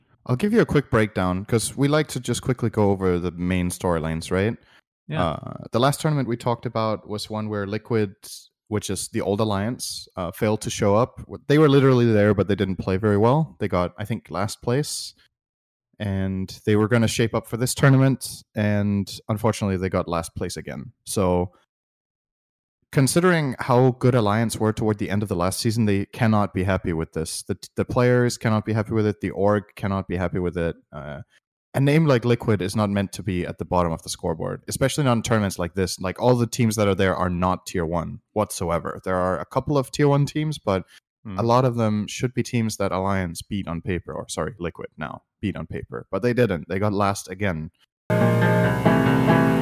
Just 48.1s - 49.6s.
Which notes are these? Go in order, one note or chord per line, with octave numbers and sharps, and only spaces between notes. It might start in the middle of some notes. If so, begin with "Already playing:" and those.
Already playing: A#2 F3 G#3
A#2
F3 G#3
C2
C3 E3 A3
C2
C3 E3 A3